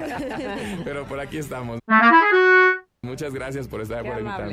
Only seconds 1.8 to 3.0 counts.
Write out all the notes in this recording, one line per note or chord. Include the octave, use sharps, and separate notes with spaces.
A3
A#3
E4
G#4
F#4